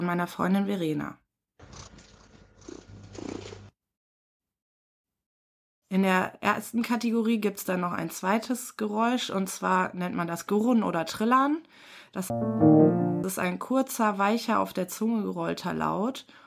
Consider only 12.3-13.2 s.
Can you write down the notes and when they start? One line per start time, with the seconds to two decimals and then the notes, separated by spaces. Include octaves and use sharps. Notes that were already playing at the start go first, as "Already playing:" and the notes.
Already playing: A#2
12.41 A3
12.60 A#2 D#3
12.79 F3
12.98 D3